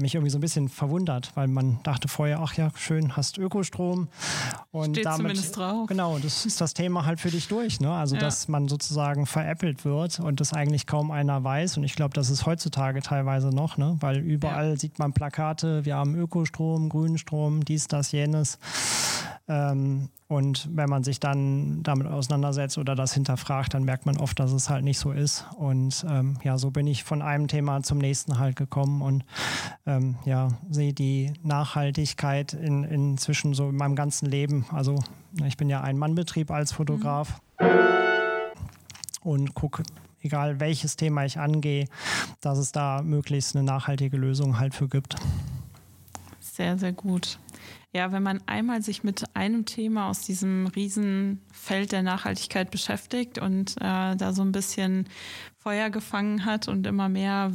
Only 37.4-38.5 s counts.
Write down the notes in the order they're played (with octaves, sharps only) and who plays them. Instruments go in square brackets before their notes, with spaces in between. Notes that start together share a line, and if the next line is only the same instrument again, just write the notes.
[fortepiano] F3 F#3 A#3 [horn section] A4 E5 F#5